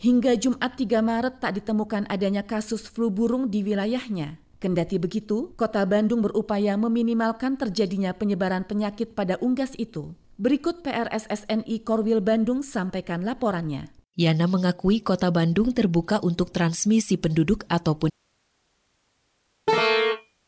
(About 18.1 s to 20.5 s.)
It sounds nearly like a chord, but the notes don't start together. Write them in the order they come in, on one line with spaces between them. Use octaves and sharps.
A4 A#3 A3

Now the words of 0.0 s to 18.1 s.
hingga Jumat 3 Maret tak ditemukan adanya kasus flu burung di wilayahnya. Kendati begitu, Kota Bandung berupaya meminimalkan terjadinya penyebaran penyakit pada unggas itu. Berikut PRSSNI Korwil Bandung sampaikan laporannya. Yana mengakui kota Bandung terbuka untuk transmisi penduduk ataupun